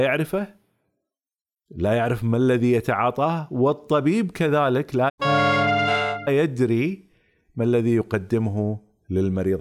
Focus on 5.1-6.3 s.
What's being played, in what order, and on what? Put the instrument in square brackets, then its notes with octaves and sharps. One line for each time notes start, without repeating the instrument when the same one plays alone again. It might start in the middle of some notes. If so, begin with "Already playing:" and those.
[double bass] G#2 D3 [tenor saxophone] C#5 [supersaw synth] F5
[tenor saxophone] D3